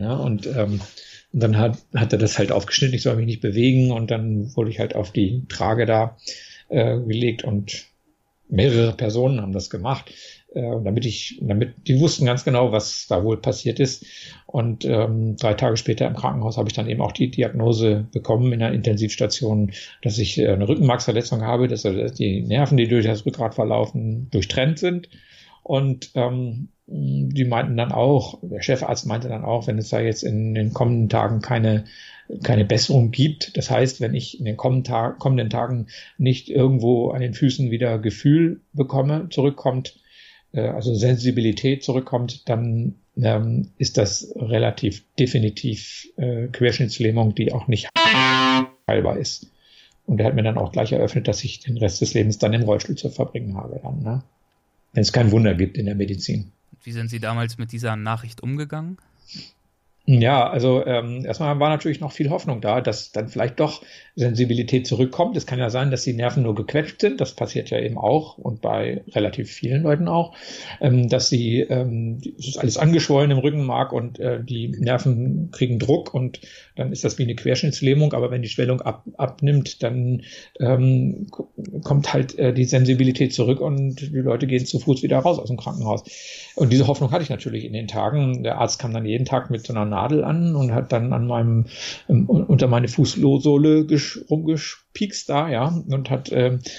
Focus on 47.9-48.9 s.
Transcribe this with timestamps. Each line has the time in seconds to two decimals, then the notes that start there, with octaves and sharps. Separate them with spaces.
47.97 E4
48.06 A3
48.15 C3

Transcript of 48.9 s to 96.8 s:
heilbar ist. Und er hat mir dann auch gleich eröffnet, dass ich den Rest des Lebens dann im Rollstuhl zu verbringen habe. Dann, ne? Wenn es kein Wunder gibt in der Medizin. Wie sind Sie damals mit dieser Nachricht umgegangen? Ja, also ähm, erstmal war natürlich noch viel Hoffnung da, dass dann vielleicht doch Sensibilität zurückkommt. Es kann ja sein, dass die Nerven nur gequetscht sind. Das passiert ja eben auch und bei relativ vielen Leuten auch, ähm, dass sie ähm, ist alles angeschwollen im Rückenmark und äh, die Nerven kriegen Druck und dann ist das wie eine Querschnittslähmung. Aber wenn die Schwellung ab, abnimmt, dann ähm, kommt halt äh, die Sensibilität zurück und die Leute gehen zu Fuß wieder raus aus dem Krankenhaus. Und diese Hoffnung hatte ich natürlich in den Tagen. Der Arzt kam dann jeden Tag mit so einer Nadel an und hat dann an meinem ähm, unter meine Fußsohle rumgespiekst da, ja, und hat ähm,